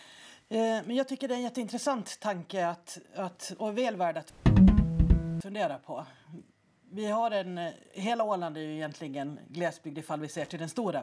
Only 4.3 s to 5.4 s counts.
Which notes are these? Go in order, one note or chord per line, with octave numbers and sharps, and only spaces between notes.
G#2
F#3
G#3
E3
D#3
E3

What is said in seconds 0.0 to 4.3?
Eh, Men jag tycker det är en jätteintressant tanke att, att, och väl värd att